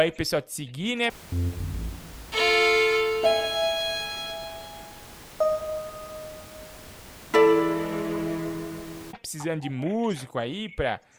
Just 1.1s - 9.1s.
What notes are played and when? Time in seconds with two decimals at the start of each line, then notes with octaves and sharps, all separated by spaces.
1.32 F2
1.57 G1
1.73 A1
2.32 F4 A4
3.23 E5 G#5
5.40 D#5
7.34 E3 G#3 E4 A4 D5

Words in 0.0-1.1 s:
aí pro pessoal te seguir, né?